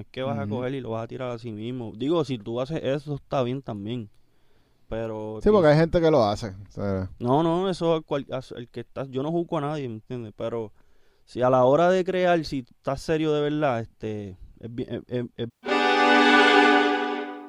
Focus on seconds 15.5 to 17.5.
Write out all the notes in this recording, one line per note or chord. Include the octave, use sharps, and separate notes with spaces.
B3 D4 G4 G#4 B4 F#5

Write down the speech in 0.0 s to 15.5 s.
es que vas a coger y lo vas a tirar a sí mismo. Digo, si tú haces eso, está bien también. Pero... Sí, porque hay gente que lo hace. o sea, No, no, eso cual- el que está... Yo no juzgo a nadie, ¿me entiendes? Pero si a la hora de crear, si estás serio de verdad, este... Es bien, es,